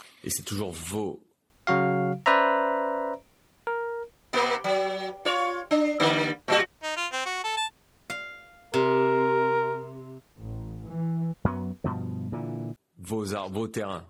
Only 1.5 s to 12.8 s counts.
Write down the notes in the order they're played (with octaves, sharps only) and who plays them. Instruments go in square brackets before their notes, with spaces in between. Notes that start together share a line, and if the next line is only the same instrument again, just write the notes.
[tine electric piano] C#3 F#3 F#4 F5
C#4 B4 C5 D5 E5 A#5
A#4
[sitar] C3 A#3 B3
F#3
F4 C#5
D4
D3 G3 A#3
A2 G3 F#4
[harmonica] D#4
F4
C4
F#4
A4
A5
[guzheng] F5
[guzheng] C3 [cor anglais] A#4
[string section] A1
E3
[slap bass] F#2 F#3 B3
G2 B2 F3
A#2 D3 E3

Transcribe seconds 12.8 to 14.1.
vos arbres, vos terrains.